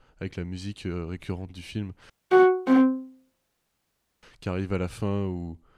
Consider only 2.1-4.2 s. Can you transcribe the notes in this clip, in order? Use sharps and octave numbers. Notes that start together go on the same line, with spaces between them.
F#4
C4